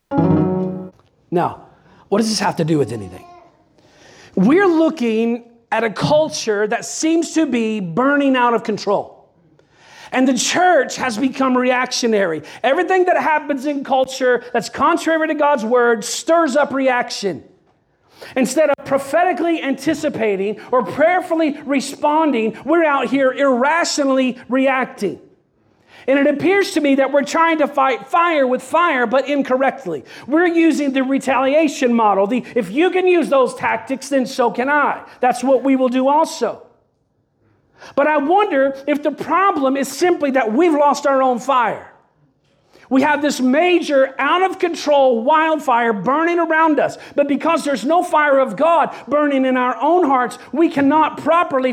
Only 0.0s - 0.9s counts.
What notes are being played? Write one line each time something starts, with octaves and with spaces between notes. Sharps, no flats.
C#4
E3
F#3
D#3
F#3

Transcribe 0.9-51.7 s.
Now, what does this have to do with anything? We're looking at a culture that seems to be burning out of control. And the church has become reactionary. Everything that happens in culture that's contrary to God's word stirs up reaction. Instead of prophetically anticipating or prayerfully responding, we're out here irrationally reacting. And it appears to me that we're trying to fight fire with fire, but incorrectly. We're using the retaliation model. The, if you can use those tactics, then so can I. That's what we will do also. But I wonder if the problem is simply that we've lost our own fire. We have this major, out of control wildfire burning around us. But because there's no fire of God burning in our own hearts, we cannot properly